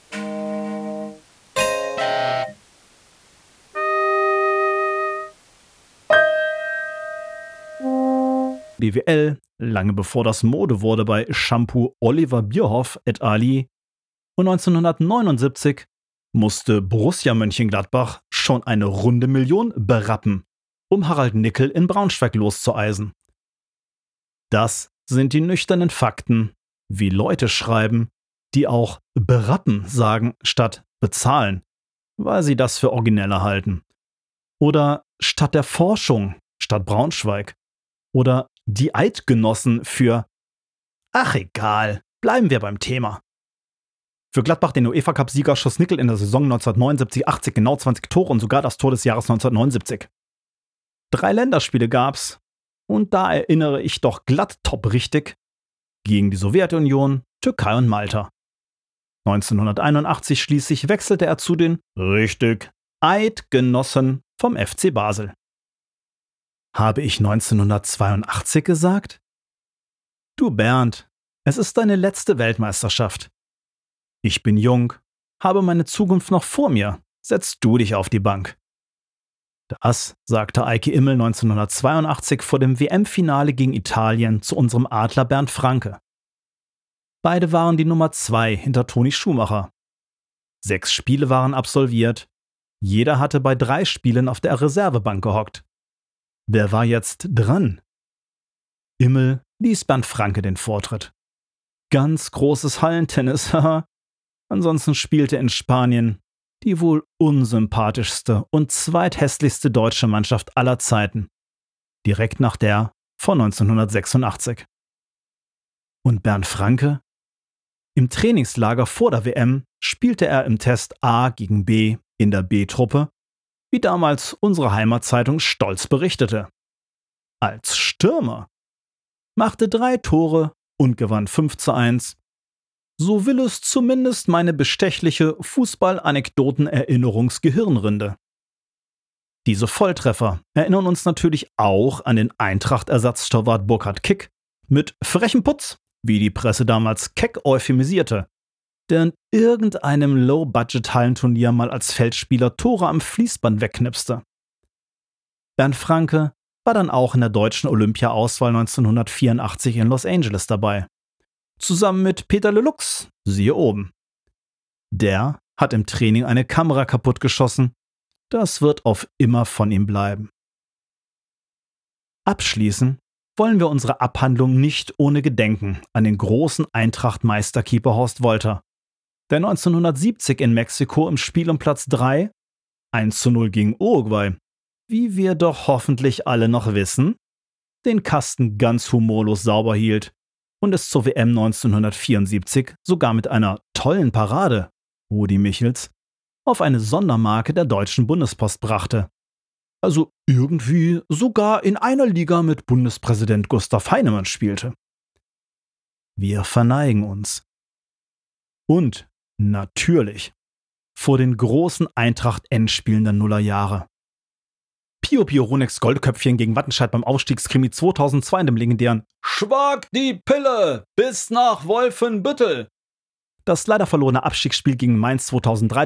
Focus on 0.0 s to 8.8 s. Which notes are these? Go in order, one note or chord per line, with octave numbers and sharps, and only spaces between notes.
D#3 G#3
C#3 C5 D#5 G#5 A#5
D#5 E5 G5
G4 D#5
D#5 E5 G6
C4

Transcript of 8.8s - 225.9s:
BWL, lange bevor das Mode wurde bei Shampoo Oliver Bierhoff et ali. Und 1979 musste Borussia Mönchengladbach schon eine runde Million berappen, um Harald Nickel in Braunschweig loszueisen. Das sind die nüchternen Fakten, wie Leute schreiben, die auch berappen sagen statt bezahlen, weil sie das für origineller halten. Oder statt der Forschung statt Braunschweig. Oder die Eidgenossen für Ach egal, bleiben wir beim Thema. Für Gladbach den UEFA Cup Sieger schoss Nickel in der Saison 1979-80 genau 20 Tore und sogar das Tor des Jahres 1979. Drei Länderspiele gab's und da erinnere ich doch glatt top richtig gegen die Sowjetunion, Türkei und Malta. 1981 schließlich wechselte er zu den richtig Eidgenossen vom FC Basel. Habe ich 1982 gesagt? Du Bernd, es ist deine letzte Weltmeisterschaft. Ich bin jung, habe meine Zukunft noch vor mir. Setz du dich auf die Bank. Das sagte Eike Immel 1982 vor dem WM-Finale gegen Italien zu unserem Adler Bernd Franke. Beide waren die Nummer zwei hinter Toni Schumacher. Sechs Spiele waren absolviert. Jeder hatte bei drei Spielen auf der Reservebank gehockt. Wer war jetzt dran? Immel ließ Bernd Franke den Vortritt. Ganz großes Hallentennis, haha. Ansonsten spielte in Spanien die wohl unsympathischste und zweithässlichste deutsche Mannschaft aller Zeiten. Direkt nach der von 1986. Und Bernd Franke im Trainingslager vor der WM spielte er im Test A gegen B in der B-Truppe, wie damals unsere Heimatzeitung stolz berichtete. Als Stürmer. Machte drei Tore und gewann 5 zu 1. So will es zumindest meine bestechliche Fußball-Anekdoten-Erinnerungsgehirnrinde. Diese Volltreffer erinnern uns natürlich auch an den Eintracht-Ersatztorwart Burkhard Kick mit frechem Putz wie die Presse damals keck euphemisierte, der in irgendeinem Low-Budget-Hallenturnier mal als Feldspieler Tore am Fließband wegknipste. Bernd Franke war dann auch in der deutschen Olympia-Auswahl 1984 in Los Angeles dabei. Zusammen mit Peter Lelux, siehe oben. Der hat im Training eine Kamera kaputtgeschossen. Das wird auf immer von ihm bleiben. Abschließen wollen wir unsere Abhandlung nicht ohne Gedenken an den großen Eintracht-Meisterkeeper Horst Wolter, der 1970 in Mexiko im Spiel um Platz 3 1 zu 0 gegen Uruguay, wie wir doch hoffentlich alle noch wissen, den Kasten ganz humorlos sauber hielt und es zur WM 1974 sogar mit einer tollen Parade, Rudi Michels, auf eine Sondermarke der Deutschen Bundespost brachte. Also irgendwie sogar in einer Liga mit Bundespräsident Gustav Heinemann spielte. Wir verneigen uns. Und natürlich vor den großen Eintracht-Endspielen der Nullerjahre. Pio Pio Ronex Goldköpfchen gegen Wattenscheid beim Aufstiegskrimi 2002 in dem legendären Schwag die Pille bis nach Wolfenbüttel. Das leider verlorene Abstiegsspiel gegen Mainz 2003,